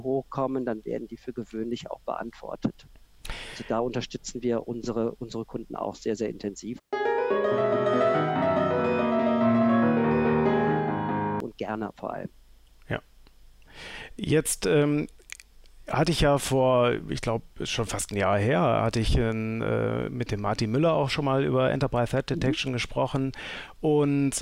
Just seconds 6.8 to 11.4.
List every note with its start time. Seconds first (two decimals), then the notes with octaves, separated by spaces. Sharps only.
6.93 G#4
7.05 A#4
7.18 B4
7.30 G#3 C#5
7.44 D#5
7.51 B2
7.58 E5
7.72 B2 D#5
7.86 D#5
7.93 B3
8.01 E5
8.14 D#3 F#5
8.28 F#5
8.36 F#2
8.42 E5
8.56 F#2 D#5
8.70 B4
8.78 A#3
8.84 B4
8.98 A#3 D#5
9.12 E5
9.19 A#3
9.26 D#5
9.41 A#2 E5
9.55 E5
9.61 A#2
9.69 C#5
9.82 D#3 B4
9.97 A#4
10.04 D#2
10.11 B4
10.25 D#2 A#4
10.45 G#3 G#4
10.67 D#3
10.88 G#2
11.09 G#2